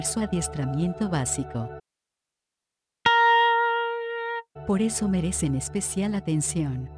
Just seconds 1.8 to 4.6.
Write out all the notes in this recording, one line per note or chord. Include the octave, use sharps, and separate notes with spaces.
A#4